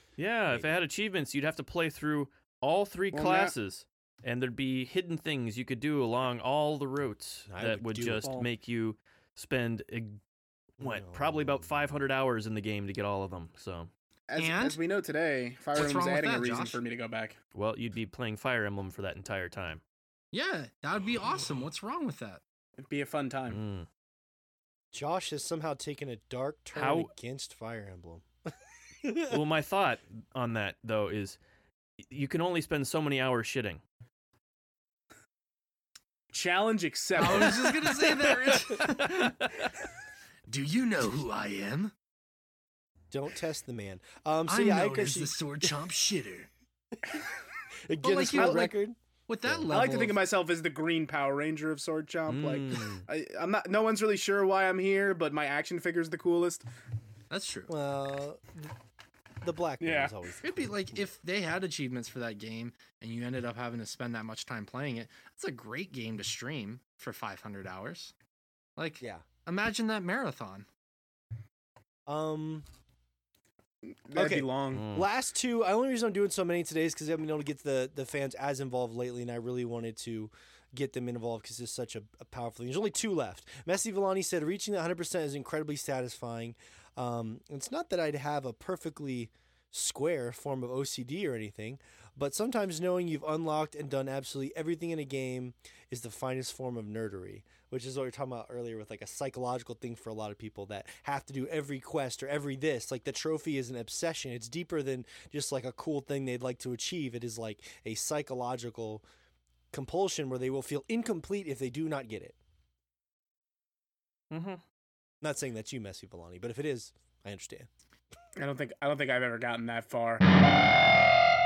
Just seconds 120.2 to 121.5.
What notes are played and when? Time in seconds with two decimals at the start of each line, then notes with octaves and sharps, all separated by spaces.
120.21 F#2 D3
120.43 F5 F#5